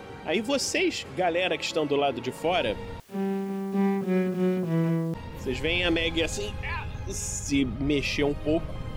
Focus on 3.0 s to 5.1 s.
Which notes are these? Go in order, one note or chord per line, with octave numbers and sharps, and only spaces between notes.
G3
G3
F#3
F#3
E3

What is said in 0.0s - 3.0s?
Aí vocês, galera que estão do lado de fora,